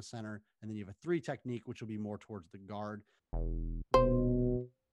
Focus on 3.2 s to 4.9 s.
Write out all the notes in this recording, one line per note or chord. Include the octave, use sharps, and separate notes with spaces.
E1
D#1 B2 C5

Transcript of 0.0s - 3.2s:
center. And then you have a three technique, which will be more towards the guard.